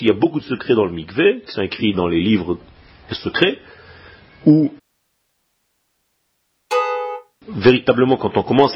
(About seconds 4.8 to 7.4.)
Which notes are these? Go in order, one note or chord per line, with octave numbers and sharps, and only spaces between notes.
G#4 A4 B4 D#6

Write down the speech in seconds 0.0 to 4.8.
Il y a beaucoup de secrets dans le mikvé, qui sont écrits dans les livres secrets, où